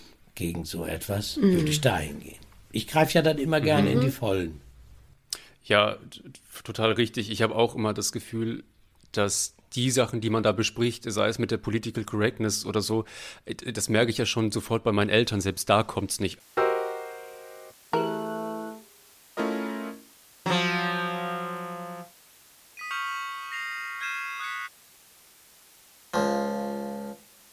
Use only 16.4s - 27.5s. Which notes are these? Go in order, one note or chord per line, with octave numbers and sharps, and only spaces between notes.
F#4 G4 A#4 C5 D#5 E6
E3 A3 G4 G#4 A#4 F#6
A3 C#4 E4 F4 A#4 D#5
F3 F#3
D#6 B6 D#7
C#6 F6 G6 C#7 F7 F#7
A#6 C7 F7
F6 G6 G#6 C7 D#7 E7
D#6 F#6 G#6 B6 C#7
C#2 F3